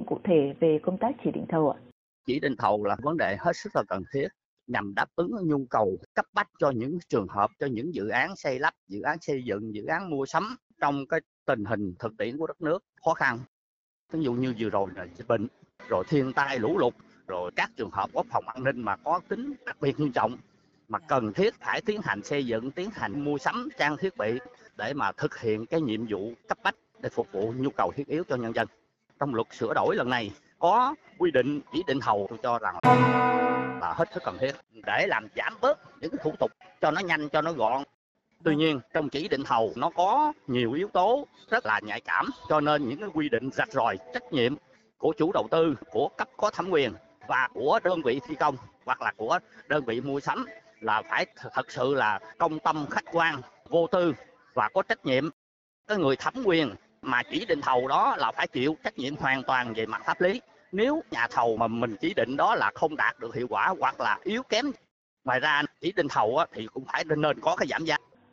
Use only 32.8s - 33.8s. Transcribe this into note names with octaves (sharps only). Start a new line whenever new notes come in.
C2 B3 B5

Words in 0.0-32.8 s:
cụ thể về công tác chỉ định thầu ạ? Chỉ định thầu là vấn đề hết sức là cần thiết nhằm đáp ứng nhu cầu cấp bách cho những trường hợp cho những dự án xây lắp, dự án xây dựng, dự án mua sắm trong cái tình hình thực tiễn của đất nước khó khăn. Ví dụ như vừa rồi là dịch bệnh rồi thiên tai lũ lụt rồi các trường hợp quốc phòng an ninh mà có tính đặc biệt nghiêm trọng mà cần thiết phải tiến hành xây dựng tiến hành mua sắm trang thiết bị để mà thực hiện cái nhiệm vụ cấp bách để phục vụ nhu cầu thiết yếu cho nhân dân. Trong luật sửa đổi lần này có quy định, chỉ định thầu tôi cho rằng